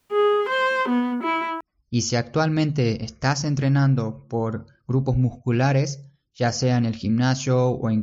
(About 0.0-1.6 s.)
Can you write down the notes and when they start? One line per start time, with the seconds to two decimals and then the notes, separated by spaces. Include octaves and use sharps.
0.12 G#4
0.49 C5
0.89 B3
1.23 E4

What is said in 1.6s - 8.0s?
Y si actualmente estás entrenando por grupos musculares, ya sea en el gimnasio o en